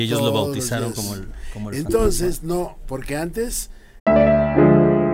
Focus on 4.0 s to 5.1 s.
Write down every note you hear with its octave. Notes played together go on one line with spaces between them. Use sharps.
D2 E5
D5
E5
D3 F3 G#3